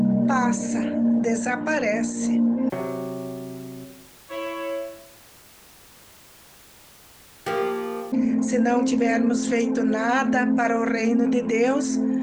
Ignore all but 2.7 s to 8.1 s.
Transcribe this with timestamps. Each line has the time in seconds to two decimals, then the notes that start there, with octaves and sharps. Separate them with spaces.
2.72 C3 F#3
4.30 E4 C#5
7.46 F3 A#3 G4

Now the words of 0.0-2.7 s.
passa, desaparece.